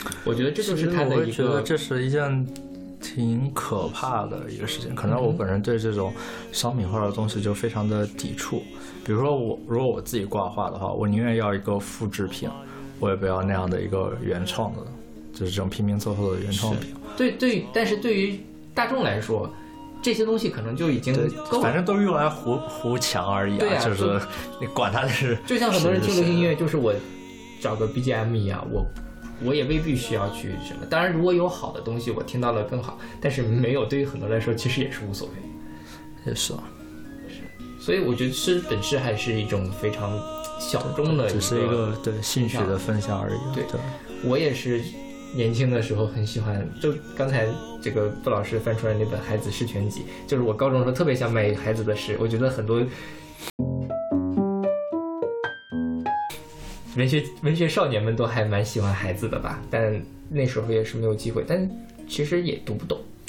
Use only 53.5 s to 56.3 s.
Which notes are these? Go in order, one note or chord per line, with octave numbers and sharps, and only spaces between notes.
F1
E5
F#2
G3
D5
E4
A#4
G6
E2
G#5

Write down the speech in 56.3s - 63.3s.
文学文学少年们都还蛮喜欢孩子的吧，但那时候也是没有机会，但其实也读不懂。